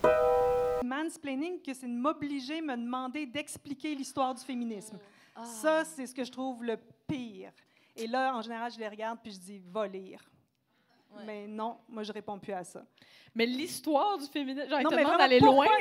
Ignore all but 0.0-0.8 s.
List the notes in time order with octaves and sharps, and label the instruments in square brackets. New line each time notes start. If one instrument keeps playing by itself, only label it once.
[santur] B4 D#5 E5 G5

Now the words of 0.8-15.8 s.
mansplaining que c'est de m'obliger, me demander d'expliquer l'histoire du féminisme. Ça, c'est ce que je trouve le pire. Et là, en général, je les regarde puis je dis, va lire. Mais non, moi, je réponds plus à ça. Mais l'histoire du féminisme, genre, non, mais vraiment, d'aller pourquoi- loin.